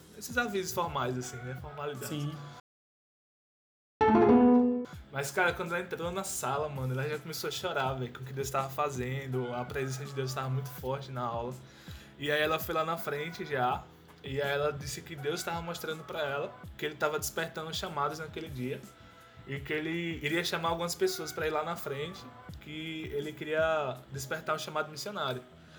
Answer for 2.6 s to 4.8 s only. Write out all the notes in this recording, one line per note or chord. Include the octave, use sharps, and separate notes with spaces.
A4
A3
F4
G#4
B3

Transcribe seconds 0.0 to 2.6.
Esses avisos formais, assim, né? Formalidades. Sim.